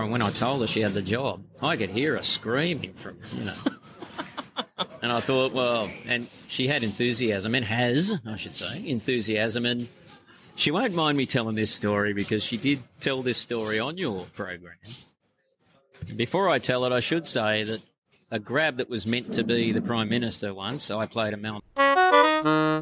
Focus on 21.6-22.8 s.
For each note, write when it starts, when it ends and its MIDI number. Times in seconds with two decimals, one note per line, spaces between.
21.78 21.91 61
21.96 22.08 66
22.12 22.23 62
22.12 22.23 71
22.23 22.38 63
22.44 22.76 51